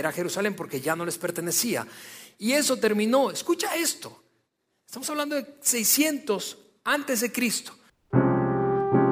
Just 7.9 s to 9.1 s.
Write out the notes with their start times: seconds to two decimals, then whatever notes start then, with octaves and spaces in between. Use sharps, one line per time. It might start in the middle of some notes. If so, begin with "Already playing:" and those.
8.13 C2 C3 F3 G#3 C#4 G4
8.91 C3 F3 G#3 C#4